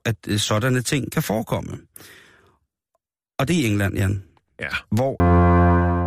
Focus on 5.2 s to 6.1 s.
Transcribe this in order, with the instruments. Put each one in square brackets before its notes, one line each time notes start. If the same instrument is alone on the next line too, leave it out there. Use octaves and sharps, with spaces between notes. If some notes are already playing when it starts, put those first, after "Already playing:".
Already playing: [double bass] F2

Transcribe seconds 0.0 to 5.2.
at øh, sådanne ting kan forekomme. Og det er i England, Jan. Ja. Hvor